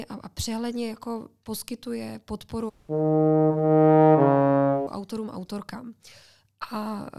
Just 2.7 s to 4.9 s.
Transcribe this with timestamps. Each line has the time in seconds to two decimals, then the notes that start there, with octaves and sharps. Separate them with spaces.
2.90 D#3
3.53 D#3
4.17 C#3